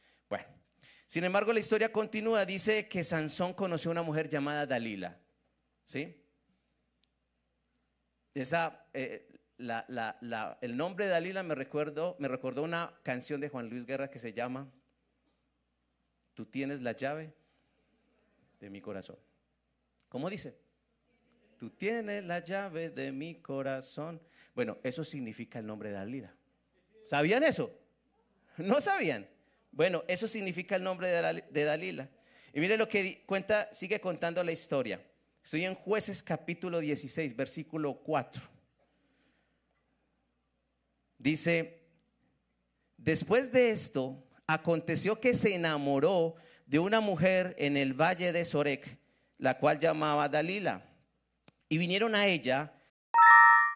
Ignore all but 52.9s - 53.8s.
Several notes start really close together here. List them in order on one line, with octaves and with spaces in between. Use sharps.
A#5 E6 A6 A#6 D6